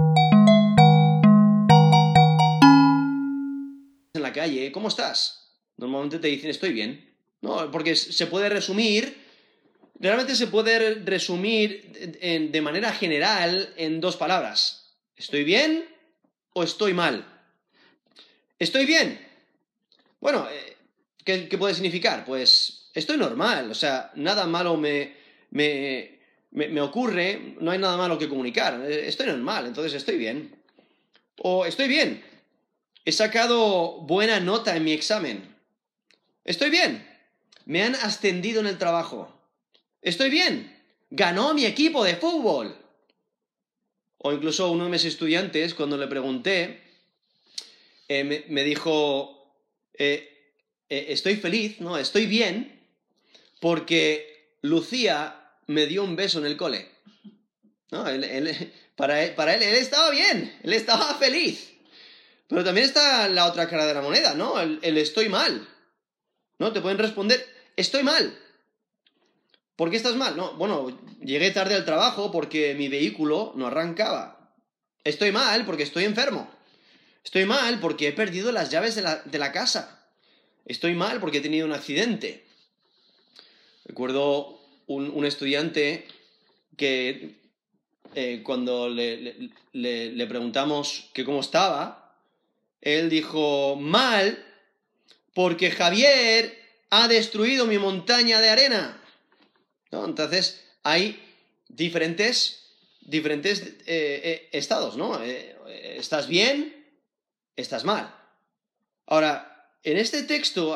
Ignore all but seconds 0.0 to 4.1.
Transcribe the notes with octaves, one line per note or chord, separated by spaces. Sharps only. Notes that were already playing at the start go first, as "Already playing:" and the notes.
Already playing: D#3
F#5
G#3
E5
D#3 F#5
G#3
D#3 F#5 A#5
F#5 A#5
D#3 F#5
F#5 A#5
C#4 G#5 B5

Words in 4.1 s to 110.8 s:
en la calle, ¿cómo estás? Normalmente te dicen, estoy bien. No, porque se puede resumir, realmente se puede resumir de manera general en dos palabras. ¿Estoy bien o estoy mal? ¿Estoy bien? Bueno, eh, ¿qué, ¿qué, puede significar? Pues estoy normal, o sea, nada malo me, me, me ocurre, no hay nada malo que comunicar, eh, estoy normal, entonces estoy bien. O estoy bien. He sacado buena nota en mi examen. Estoy bien. Me han ascendido en el trabajo. Estoy bien. Ganó mi equipo de fútbol. O incluso uno de mis estudiantes, cuando le pregunté, eh, me, dijo, eh, eh, estoy feliz, ¿no? Estoy bien porque Lucía me dio un beso en el cole. ¿No? Para, él, él, estaba bien, él estaba feliz. Pero también está la otra cara de la moneda, ¿no? El, estoy mal. ¿No? Te pueden responder, estoy mal. ¿Por qué estás mal? No, bueno, llegué tarde al trabajo porque mi vehículo no arrancaba. Estoy mal porque estoy enfermo. Estoy mal porque he perdido las llaves de la, casa. Estoy mal porque he tenido un accidente. Recuerdo un, estudiante que eh, cuando le, le, preguntamos que cómo estaba, él dijo, mal porque Javier ha destruido mi montaña de arena. Entonces, hay diferentes, diferentes eh, eh, estados, ¿no? ¿Estás bien? ¿Estás mal? Ahora, en este texto,